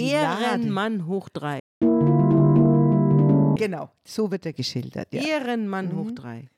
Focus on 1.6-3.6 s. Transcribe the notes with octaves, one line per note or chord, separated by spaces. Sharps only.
A#3 E4
D3
F4
G3
E4
D3
A#3 E4
D3
G3
D3
D4
G#3 C#4